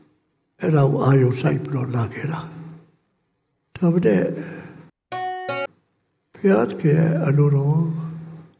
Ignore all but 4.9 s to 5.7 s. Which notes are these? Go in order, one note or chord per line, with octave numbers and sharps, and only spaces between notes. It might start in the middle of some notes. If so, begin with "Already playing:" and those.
F#4
C#4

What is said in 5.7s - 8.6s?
ဘုရားကအလိုတော်